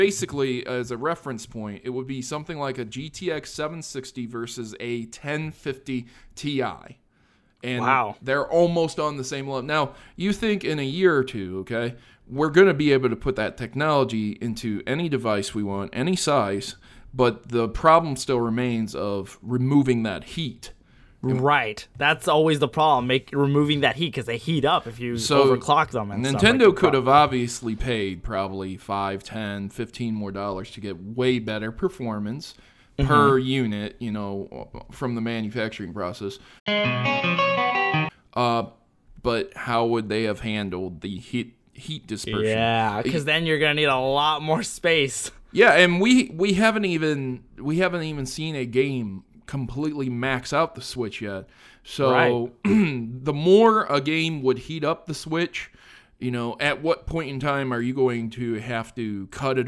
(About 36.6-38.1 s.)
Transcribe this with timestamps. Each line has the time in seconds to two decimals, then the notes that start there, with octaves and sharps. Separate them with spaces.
36.68 G#3
36.85 B2
37.05 C#4
37.24 F3
37.39 C#5
37.57 B3
37.75 G4
37.94 D#3